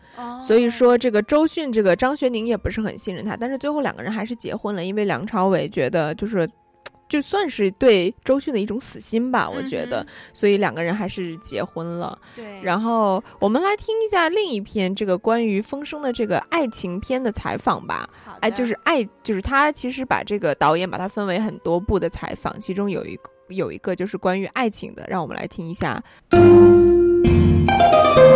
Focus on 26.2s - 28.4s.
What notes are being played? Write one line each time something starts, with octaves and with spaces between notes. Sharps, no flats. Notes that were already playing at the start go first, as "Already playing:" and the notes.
A#1 G#2 G3 D4 F4
G1 F2 D#3 A#3
G5
F5
D#5
D5
D#3 A#3 C5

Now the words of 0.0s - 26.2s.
哦所以说这个周迅这个张学宁也不是很信任他，但是最后两个人还是结婚了，因为梁朝伟觉得就是。就算是对周迅的一种死心吧，我觉得，嗯所以两个人还是结婚了。对然后我们来听一下另一篇这个关于风声的这个爱情片的采访吧。哎，就是爱，就是他其实把这个导演把它分为很多部的采访，其中有一个有一个就是关于爱情的，让我们来听一下，